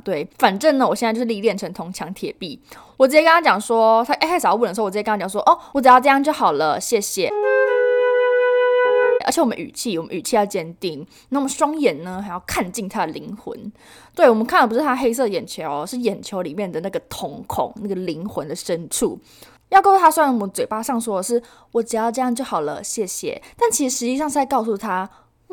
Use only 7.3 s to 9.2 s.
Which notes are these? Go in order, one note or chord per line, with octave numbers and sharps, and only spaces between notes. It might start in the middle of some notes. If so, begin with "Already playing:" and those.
Already playing: G#4
C5
B4
G#4
A#4